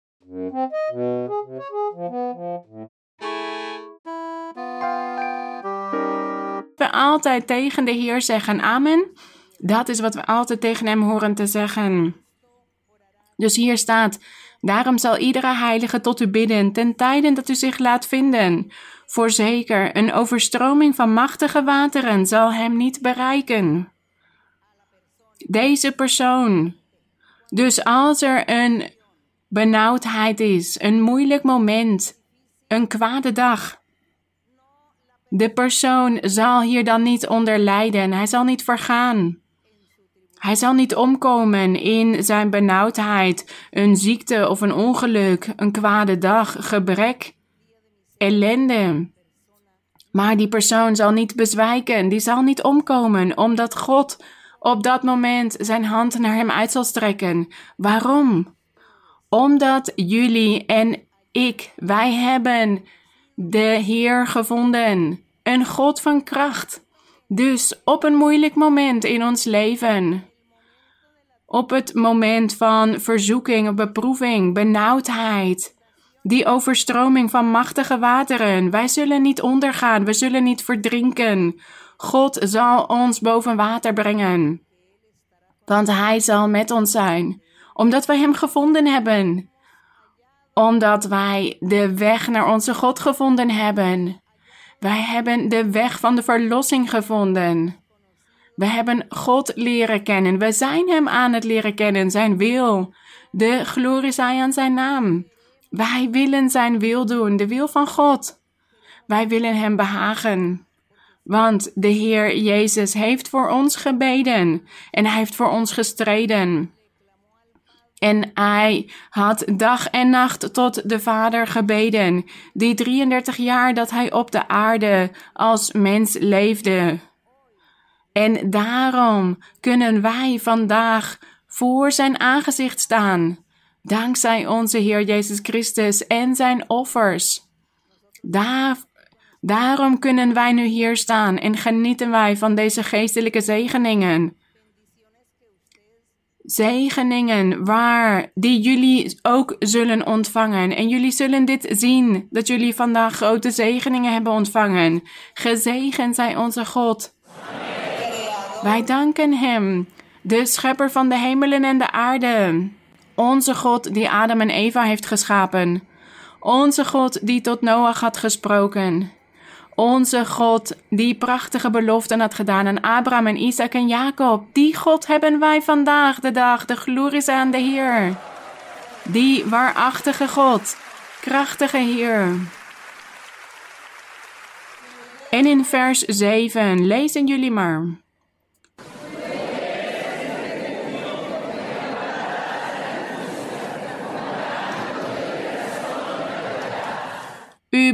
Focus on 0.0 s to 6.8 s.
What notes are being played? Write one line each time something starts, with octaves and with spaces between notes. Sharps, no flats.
F#2
C4
D#5
B2
G#4
C3
C#5
G#4
F3
B3
F3
A2
A3 E4 G#4 G#5 C#6
E4
B3 F4
F5 G5 C6
G5 D7
G3 G4
C#4 D#4 A#4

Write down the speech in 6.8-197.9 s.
we altijd tegen de Heer zeggen. Amen. Dat is wat we altijd tegen hem horen te zeggen. Dus hier staat: Daarom zal iedere heilige tot u bidden, ten tijde dat u zich laat vinden. Voorzeker, een overstroming van machtige wateren zal hem niet bereiken. Deze persoon. Dus als er een benauwdheid is, een moeilijk moment, een kwade dag. De persoon zal hier dan niet onder lijden, hij zal niet vergaan. Hij zal niet omkomen in zijn benauwdheid, een ziekte of een ongeluk, een kwade dag, gebrek, ellende. Maar die persoon zal niet bezwijken, die zal niet omkomen, omdat God op dat moment zijn hand naar hem uit zal strekken. Waarom? Omdat jullie en ik, wij hebben de Heer gevonden, een God van kracht. Dus op een moeilijk moment in ons leven, op het moment van verzoeking, beproeving, benauwdheid, Die overstroming van machtige wateren. Wij zullen niet ondergaan, we zullen niet verdrinken. God zal ons boven water brengen. Want Hij zal met ons zijn, omdat wij Hem gevonden hebben. Omdat wij de weg naar onze God gevonden hebben. Wij hebben de weg van de verlossing gevonden. We hebben God leren kennen. We zijn Hem aan het leren kennen, Zijn wil. De glorie zij aan Zijn naam. Wij willen Zijn wil doen, de wil van God. Wij willen Hem behagen. Want de Heer Jezus heeft voor ons gebeden en Hij heeft voor ons gestreden. En hij had dag en nacht tot de Vader gebeden, die 33 jaar dat hij op de aarde als mens leefde. En daarom kunnen wij vandaag voor zijn aangezicht staan, dankzij onze Heer Jezus Christus en zijn offers. Daar, daarom kunnen wij nu hier staan en genieten wij van deze geestelijke zegeningen. Zegeningen waar die jullie ook zullen ontvangen. En jullie zullen dit zien, dat jullie vandaag grote zegeningen hebben ontvangen. Gezegend zij onze God. Wij danken Hem, de schepper van de hemelen en de aarde. Onze God die Adam en Eva heeft geschapen. Onze God die tot Noach had gesproken. Onze God die prachtige beloften had gedaan aan Abraham en Isaac en Jacob. Die God hebben wij vandaag de dag. De glorie aan de Heer. Die waarachtige God, krachtige Heer. En in vers 7 lezen jullie maar. U